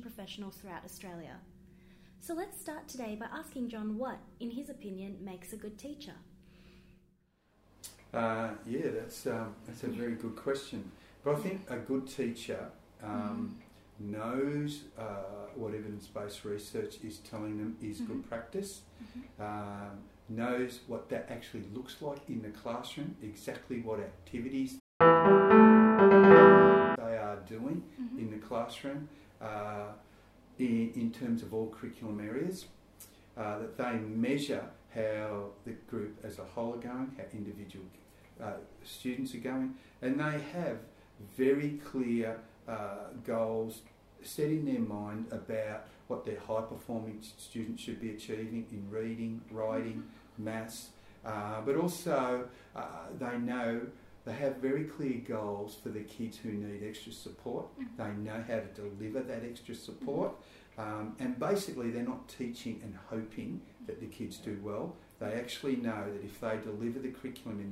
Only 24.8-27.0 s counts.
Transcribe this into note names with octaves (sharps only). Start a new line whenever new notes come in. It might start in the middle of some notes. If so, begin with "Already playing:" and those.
E3
G3
A3
G3
G3
G3
E3
G3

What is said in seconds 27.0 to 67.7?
they are doing mm-hmm. in the classroom, uh, in, in terms of all curriculum areas uh, that they measure how the group as a whole are going, how individual uh, students are going, and they have very clear uh, goals set in their mind about what their high performing students should be achieving in reading, writing, mm-hmm. maths, uh, but also uh, they know they have very clear goals for the kids who need extra support. Mm-hmm. They know how to deliver that extra support. Mm-hmm. Um, and basically, they're not teaching and hoping that the kids do well. They actually know that if they deliver the curriculum in